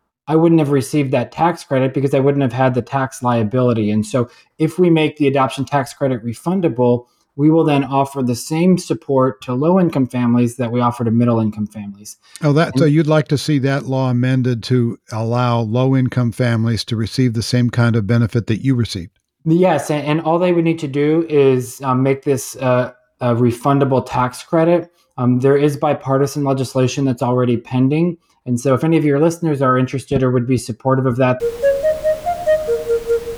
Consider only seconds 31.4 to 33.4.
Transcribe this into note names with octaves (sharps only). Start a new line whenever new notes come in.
A#4
C#5
D#5
D#5
F5
D#5
A#4
A#4
A#4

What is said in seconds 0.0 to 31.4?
I wouldn't have received that tax credit because I wouldn't have had the tax liability. And so, if we make the adoption tax credit refundable, we will then offer the same support to low income families that we offer to middle income families. Oh, that so you'd like to see that law amended to allow low income families to receive the same kind of benefit that you received. Yes, and, and all they would need to do is um, make this uh, a refundable tax credit. Um, there is bipartisan legislation that's already pending. And so, if any of your listeners are interested or would be supportive of that,